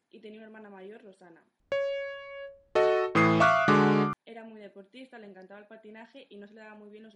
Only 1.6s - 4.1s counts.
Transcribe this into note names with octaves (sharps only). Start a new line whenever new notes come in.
C#5
F#4 A4 D#5
A2 E3 D#6 C7
E5 F5 C#6 D6 F6 F#6
D3 G#3 F#4 D6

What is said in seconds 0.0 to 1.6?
Y tenía una hermana mayor, Rosana.